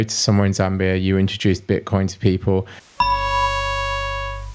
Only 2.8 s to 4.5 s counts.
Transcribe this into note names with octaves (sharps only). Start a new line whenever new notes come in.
G1 C#5 B5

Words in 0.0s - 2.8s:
to somewhere in Zambia, you introduce Bitcoin to people.